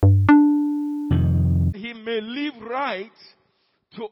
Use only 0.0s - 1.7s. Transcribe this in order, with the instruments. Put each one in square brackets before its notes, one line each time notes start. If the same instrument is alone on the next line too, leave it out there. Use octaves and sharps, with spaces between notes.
[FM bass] G2
D4
[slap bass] F2 C3 D#3